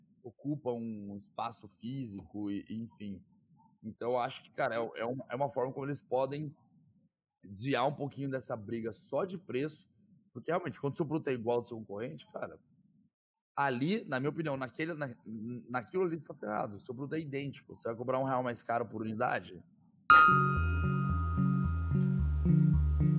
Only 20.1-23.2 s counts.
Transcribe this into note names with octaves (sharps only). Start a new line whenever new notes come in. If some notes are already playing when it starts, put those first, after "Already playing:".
Already playing: D#6 F6
C#3 F#3
E2
C#3 F#3
E2
C#3 F#3
E2
C#3 F#3
D2
D3 F3
D2
D3 F3